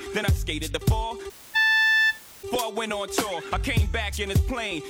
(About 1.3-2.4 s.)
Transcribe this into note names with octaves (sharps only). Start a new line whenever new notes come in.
A5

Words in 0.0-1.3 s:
Then I skated the four,